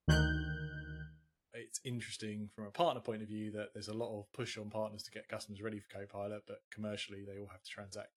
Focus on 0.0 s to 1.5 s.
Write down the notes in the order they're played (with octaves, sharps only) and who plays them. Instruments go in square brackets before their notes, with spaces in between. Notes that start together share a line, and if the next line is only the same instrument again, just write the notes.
[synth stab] D2 D#3 F#6 G6